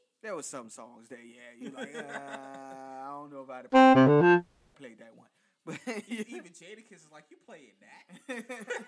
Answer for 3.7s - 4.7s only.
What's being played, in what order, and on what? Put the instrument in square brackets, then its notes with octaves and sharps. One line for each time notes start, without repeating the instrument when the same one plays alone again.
[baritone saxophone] C4
C3
D3
F3